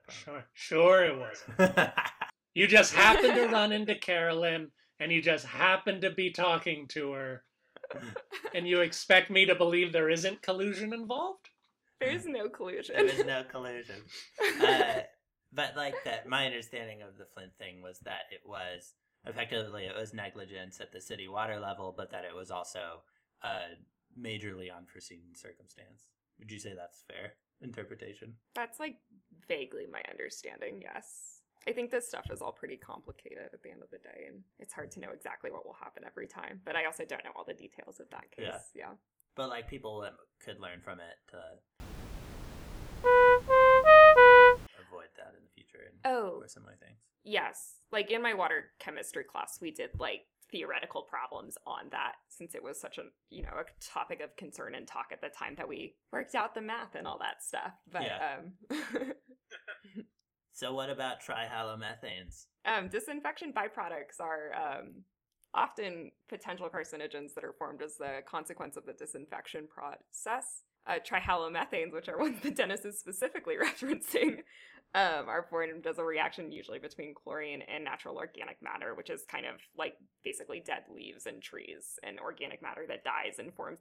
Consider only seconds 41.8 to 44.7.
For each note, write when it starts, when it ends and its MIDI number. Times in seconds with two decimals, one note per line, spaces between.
43.05 43.35 71
43.50 43.79 72
43.85 44.11 75
44.17 44.50 71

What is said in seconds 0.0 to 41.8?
I Sure, sure it was. promise. You just happened to run into Carolyn and you just happened to be talking to her. And you expect me to believe there isn't collusion involved? There's no collusion. there was no collusion. Uh, but like that, my understanding of the Flint thing was that it was effectively it was negligence at the city water level, but that it was also a majorly unforeseen circumstance. Would you say that's fair interpretation? That's like vaguely my understanding, yes. I think this stuff is all pretty complicated at the end of the day, and it's hard to know exactly what will happen every time. But I also don't know all the details of that case. Yeah. Yeah. but like people that could learn from it to